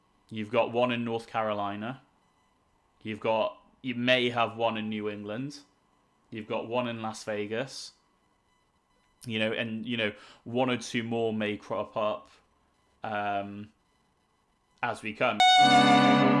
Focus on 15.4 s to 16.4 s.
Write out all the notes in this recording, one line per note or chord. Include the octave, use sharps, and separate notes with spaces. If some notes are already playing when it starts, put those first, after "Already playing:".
Already playing: F#5
C#3 G#3 B3 D4